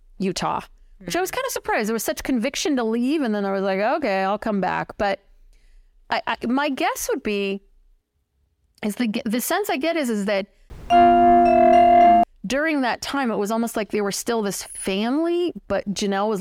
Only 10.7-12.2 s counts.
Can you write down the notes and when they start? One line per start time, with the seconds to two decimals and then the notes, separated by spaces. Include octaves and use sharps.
10.90 B3 F4 F5
11.45 E5
11.73 F5
12.01 A3 E4 F5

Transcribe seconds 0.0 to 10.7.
Utah, which I was kind of surprised. There was such conviction to leave. And then I was like, okay, I'll come back. But I, I, my guess would be is the the sense I get is is that